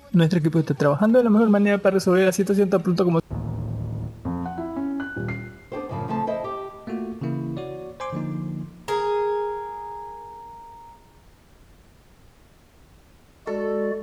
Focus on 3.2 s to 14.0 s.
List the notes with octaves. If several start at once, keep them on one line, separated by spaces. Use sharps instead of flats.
D1 A1 D#2
F2
F#5
E4
C#4
F#6
D#1
C7
B3 D4 G4 C5
F#2 A2 C#3 E3 F3
C#3 F3 A3 C4 A5
E4 C5 D#5 E5
G4
A3 A#3 F4 F#4
C#3 E3 A#3 E4
F#4 C#5 D5
C5 G#5 C6 D6
D3 F3 A#3 D#4
G#4 A#4
G#3 F#4 A4 D5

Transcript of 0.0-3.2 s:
Nuestro equipo está trabajando de la mejor manera para resolver la situación tan pronto como